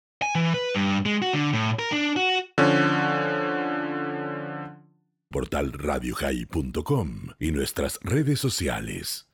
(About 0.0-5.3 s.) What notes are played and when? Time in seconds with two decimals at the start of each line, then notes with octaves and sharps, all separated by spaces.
0.22 G#5
0.35 E3
0.54 B4
0.75 G2
1.06 G#3
1.22 F#4
1.33 D3
1.53 A2
1.79 A#4
1.92 D4
2.16 F#4
2.58 D3 F3 C#4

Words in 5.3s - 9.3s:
portal radiohigh.com y nuestras redes sociales.